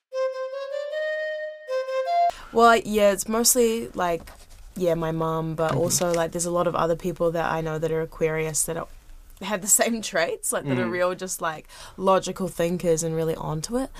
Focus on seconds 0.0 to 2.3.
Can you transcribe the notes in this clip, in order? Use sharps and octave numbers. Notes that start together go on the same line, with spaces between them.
C5
C5
C#5
D5
D#5
C5
C5
F5